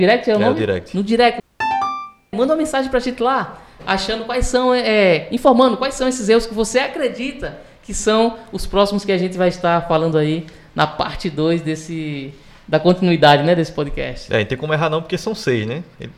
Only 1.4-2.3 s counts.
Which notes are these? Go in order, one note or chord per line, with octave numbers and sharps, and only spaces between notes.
A5
G5
D6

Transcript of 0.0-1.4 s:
Direct é o é, nome? O direct. No direct.